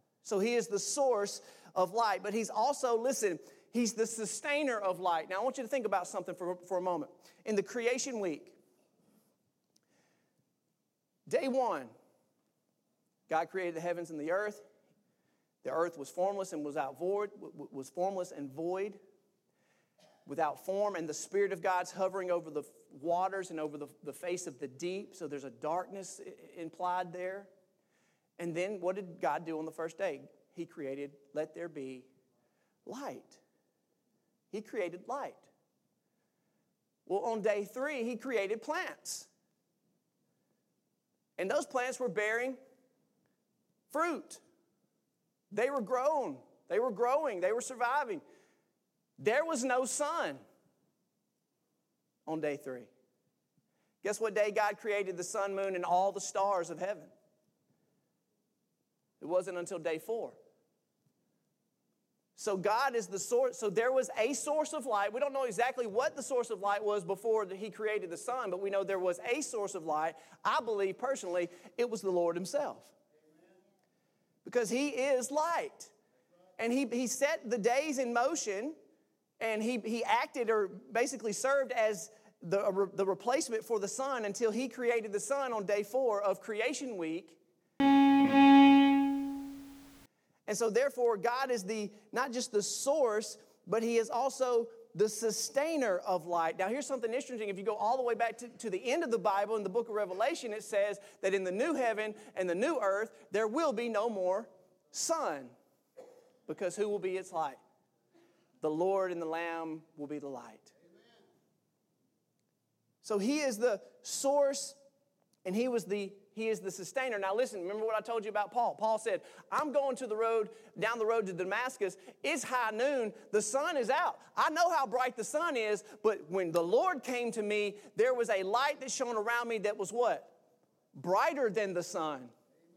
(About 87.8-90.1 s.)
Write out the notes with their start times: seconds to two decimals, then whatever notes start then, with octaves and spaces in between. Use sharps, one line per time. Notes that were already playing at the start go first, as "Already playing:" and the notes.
Already playing: C#4
88.27 C#4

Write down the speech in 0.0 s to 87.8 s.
So He is the source of light, but He's also, listen, He's the sustainer of light. Now, I want you to think about something for, for a moment. In the creation week, day one, God created the heavens and the earth. The earth was formless and was out void, was formless and void, without form, and the Spirit of God's hovering over the waters and over the, the face of the deep. So there's a darkness implied there. And then what did God do on the first day? He created, let there be light. He created light. Well, on day three, he created plants. And those plants were bearing fruit. They were grown, they were growing, they were surviving. There was no sun on day three. Guess what day God created the sun, moon, and all the stars of heaven? It wasn't until day four. So God is the source. So there was a source of light. We don't know exactly what the source of light was before He created the sun, but we know there was a source of light. I believe personally it was the Lord Himself because He is light. And He, he set the days in motion and he, he acted or basically served as the, the replacement for the sun until He created the sun on day four of creation week.